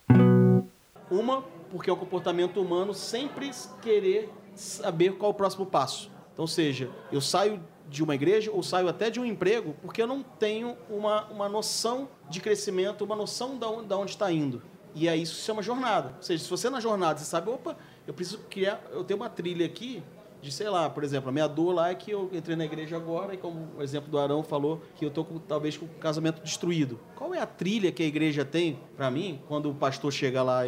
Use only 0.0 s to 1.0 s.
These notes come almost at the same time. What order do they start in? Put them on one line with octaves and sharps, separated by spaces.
B2 F#3 B3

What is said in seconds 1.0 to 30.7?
Uma, porque é o comportamento humano sempre querer saber qual o próximo passo. Então, seja, eu saio de uma igreja ou saio até de um emprego porque eu não tenho uma, uma noção de crescimento, uma noção de onde, onde está indo. E aí isso se chama jornada. Ou seja, se você na jornada você sabe, opa, eu preciso criar, eu tenho uma trilha aqui de, sei lá, por exemplo, a minha dor lá é que eu entrei na igreja agora e como o exemplo do Arão falou, que eu estou talvez com o casamento destruído. Qual é a trilha que a igreja tem para mim quando o pastor chega lá